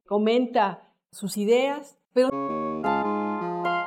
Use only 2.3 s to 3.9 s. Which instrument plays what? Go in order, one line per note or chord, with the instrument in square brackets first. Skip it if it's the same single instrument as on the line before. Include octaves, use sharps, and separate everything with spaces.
[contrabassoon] C#3 [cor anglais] C#5
[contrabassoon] D#2
[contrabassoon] C#2 [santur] G#3 A5 [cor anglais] F5
[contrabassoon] G#2 [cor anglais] F4
[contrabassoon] F3
[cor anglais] F5 [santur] C6